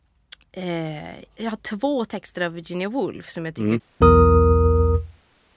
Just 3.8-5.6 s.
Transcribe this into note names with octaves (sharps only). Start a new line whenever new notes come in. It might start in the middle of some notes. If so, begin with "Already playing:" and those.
B1 E2 A#4 D#6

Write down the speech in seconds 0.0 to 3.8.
Eh, jag har två texter av Virginia Woolf som jag tycker Mm.